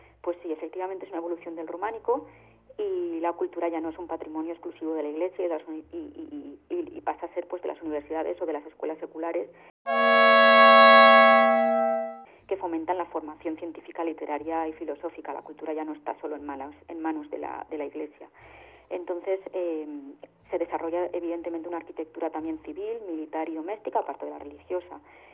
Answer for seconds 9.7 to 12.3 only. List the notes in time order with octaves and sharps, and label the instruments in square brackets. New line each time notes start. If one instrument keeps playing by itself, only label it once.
[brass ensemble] A#3 E5 G5 [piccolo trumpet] C#5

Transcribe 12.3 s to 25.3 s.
que fomentan la formación científica, literaria y filosófica. La cultura ya no está solo en manos, en manos de, la, de la Iglesia. Entonces, eh, se desarrolla evidentemente una arquitectura también civil, militar y doméstica, aparte de la religiosa.